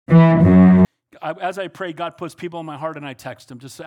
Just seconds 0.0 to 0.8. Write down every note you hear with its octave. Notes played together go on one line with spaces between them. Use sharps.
E3
F#2